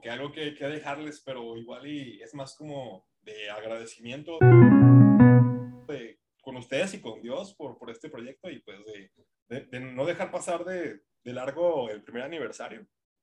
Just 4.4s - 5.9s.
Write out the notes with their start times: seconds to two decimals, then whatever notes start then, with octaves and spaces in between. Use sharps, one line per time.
4.41 B2 F#4
4.52 F4
4.62 G#3 B3
4.72 C#4
4.82 B2
5.00 G#3
5.20 B2 B3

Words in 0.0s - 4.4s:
que algo que, que dejarles, pero igual y es más como de agradecimiento